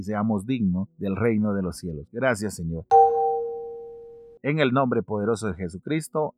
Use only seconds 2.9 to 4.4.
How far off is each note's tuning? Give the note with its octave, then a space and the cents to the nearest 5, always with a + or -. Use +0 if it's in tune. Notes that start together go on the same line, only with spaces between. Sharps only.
A#4 +0 G5 +0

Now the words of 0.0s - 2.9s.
seamos dignos del reino de los cielos. Gracias Señor.